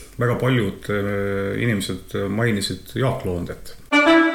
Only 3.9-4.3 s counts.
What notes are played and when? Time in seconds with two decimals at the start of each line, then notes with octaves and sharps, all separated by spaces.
3.92 D4
4.07 E4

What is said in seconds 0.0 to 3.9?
väga paljud äh, inimesed mainisid Jaak Loondet